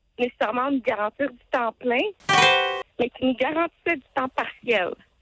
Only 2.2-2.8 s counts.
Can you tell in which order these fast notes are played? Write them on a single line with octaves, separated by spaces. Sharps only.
G4 F#4 B4 C5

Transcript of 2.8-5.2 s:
mais qui nous garantissait du temps partiel,